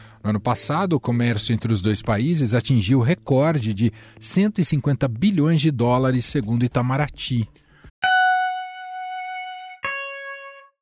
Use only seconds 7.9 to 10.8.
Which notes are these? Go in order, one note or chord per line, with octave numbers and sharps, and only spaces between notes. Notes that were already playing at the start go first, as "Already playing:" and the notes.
F#5
C#5